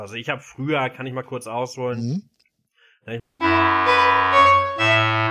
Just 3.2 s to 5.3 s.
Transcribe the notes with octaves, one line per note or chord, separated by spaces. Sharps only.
F#2 E4
B4
C#5
A2 E5